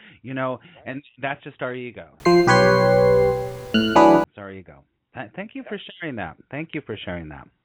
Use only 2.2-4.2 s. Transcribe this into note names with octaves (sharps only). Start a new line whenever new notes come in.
F3 C5 C7
B1 G4 B4 C#5 C6 C7
A2 F6 F#6
E3 F#3 D4 G#4 B4